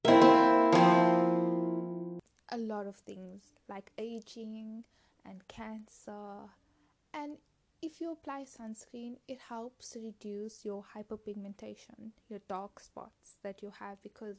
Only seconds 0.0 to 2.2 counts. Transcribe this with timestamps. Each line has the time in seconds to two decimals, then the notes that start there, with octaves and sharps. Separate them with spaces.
0.05 A#3 C4 E4 E5
0.22 C4
0.72 F3 C4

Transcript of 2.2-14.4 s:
a lot of things like aging and cancer. And if you apply sunscreen, it helps reduce your hyperpigmentation, your dark spots that you have because